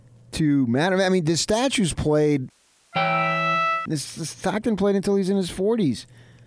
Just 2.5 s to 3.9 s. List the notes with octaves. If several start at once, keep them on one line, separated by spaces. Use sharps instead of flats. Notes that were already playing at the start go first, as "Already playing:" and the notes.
E3 C#5 E5 G5